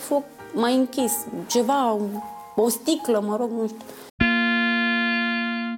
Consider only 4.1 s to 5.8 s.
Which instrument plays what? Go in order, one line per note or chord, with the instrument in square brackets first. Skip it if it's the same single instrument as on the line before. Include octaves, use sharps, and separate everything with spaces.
[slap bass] A#3 [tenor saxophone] F4